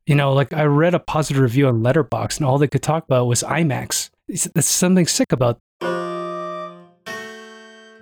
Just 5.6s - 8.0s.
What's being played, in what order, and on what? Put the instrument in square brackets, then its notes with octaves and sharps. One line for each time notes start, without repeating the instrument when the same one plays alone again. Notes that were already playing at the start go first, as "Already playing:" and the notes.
[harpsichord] F3 [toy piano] F4 G4 C5 [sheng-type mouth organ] D#5 D6
[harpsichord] A3 F#4 [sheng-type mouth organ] G6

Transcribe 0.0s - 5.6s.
you know, like I read a positive review on Letterboxd, and all they could talk about was IMAX. There's something sick about